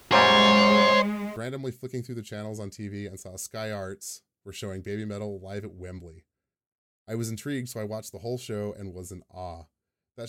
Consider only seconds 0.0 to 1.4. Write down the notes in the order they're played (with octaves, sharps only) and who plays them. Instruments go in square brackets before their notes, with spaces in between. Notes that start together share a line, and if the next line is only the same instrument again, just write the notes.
[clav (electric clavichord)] F#2 A#2 G3 [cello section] G#3 [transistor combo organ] C5 [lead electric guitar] C#5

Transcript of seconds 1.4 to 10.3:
randomly flicking through the channels on TV and saw Sky Arts were showing Baby Metal live at Wembley. I was intrigued, so I watched the whole show and was in awe. That